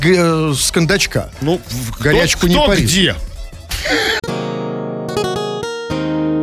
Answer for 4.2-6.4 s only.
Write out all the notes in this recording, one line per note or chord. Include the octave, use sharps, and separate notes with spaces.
A#4
C3 D#3 F#3 A#3 G#4
F#4
G#4
F#4
G#4
A#4
D#2 D#3 G#3 C4 D#4